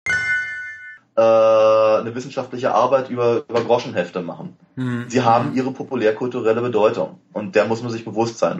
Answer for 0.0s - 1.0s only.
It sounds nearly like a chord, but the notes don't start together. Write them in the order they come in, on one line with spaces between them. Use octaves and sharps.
C7 F#6 A6